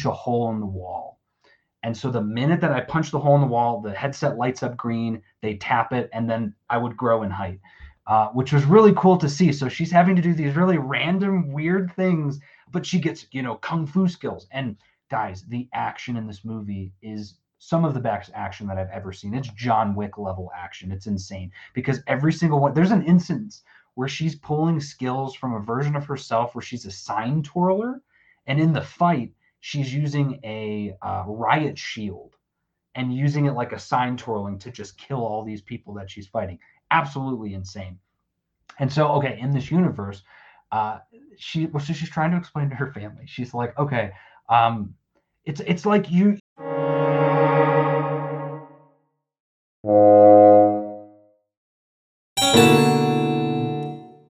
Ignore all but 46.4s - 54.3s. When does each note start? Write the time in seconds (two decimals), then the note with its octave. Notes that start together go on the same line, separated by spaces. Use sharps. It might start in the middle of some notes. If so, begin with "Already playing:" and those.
46.64 D3 D#3 C#4
49.86 G#2
52.37 C#4 G5
52.53 B2 D3 A#3 E4 F#4 A5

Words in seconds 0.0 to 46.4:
a hole in the wall. And so the minute that I punch the hole in the wall, the headset lights up green. They tap it, and then I would grow in height uh, which was really cool to see. So she's having to do these really random, weird things, but she gets, you know, kung fu skills. And guys, the action in this movie is some of the best action that I've ever seen. It's John Wick level action. It's insane because every single one, there's an instance where she's pulling skills from a version of herself where she's a sign twirler. And in the fight, she's using a uh, riot shield and using it like a sign twirling to just kill all these people that she's fighting absolutely insane. And so, okay, in this universe, uh, she well, so she's trying to explain to her family. She's like, okay, um, it's it's like you.